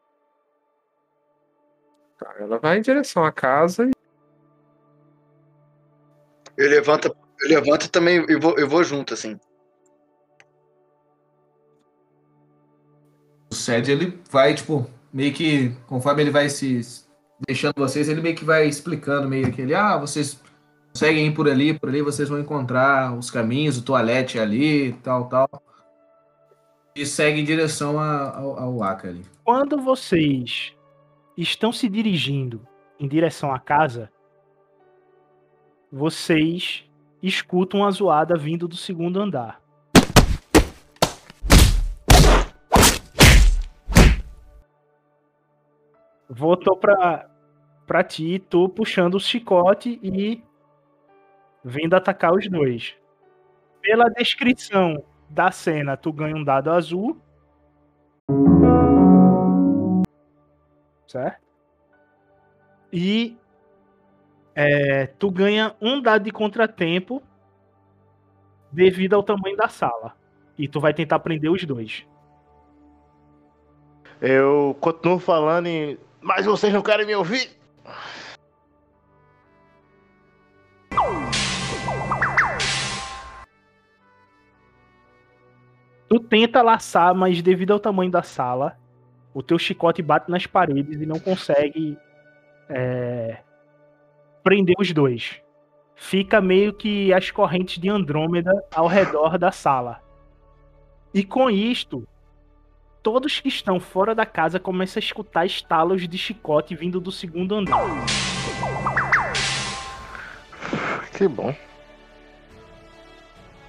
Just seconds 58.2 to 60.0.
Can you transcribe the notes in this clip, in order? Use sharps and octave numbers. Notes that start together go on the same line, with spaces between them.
C#3
E2
B3
C#3
F#3
B3
F#3
C#4
G#2
F#3